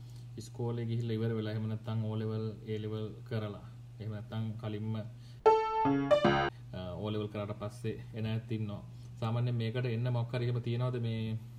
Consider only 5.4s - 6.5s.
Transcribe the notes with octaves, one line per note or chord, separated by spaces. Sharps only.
A4
C#3
D5
C#2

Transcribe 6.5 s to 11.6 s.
ඕලෙවල් කරාට පස්සේ එන ඇත් ඉන්නවා. සාමාන්‍යයෙන් මේකට එන්න මොකක් හරි එහෙම තියනවද මේ